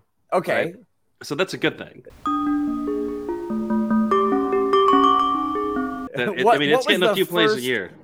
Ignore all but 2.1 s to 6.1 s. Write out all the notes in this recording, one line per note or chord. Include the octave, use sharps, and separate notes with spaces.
D4 D#6
D4
A#3
G#4
G#4
F4
A3
A3
A3
G4 D6
C#4
G4
G4 D6
C#4 C#6
D6
C#4
D6
D#4
G#4
C4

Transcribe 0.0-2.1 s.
Okay. Right? So that's a good thing.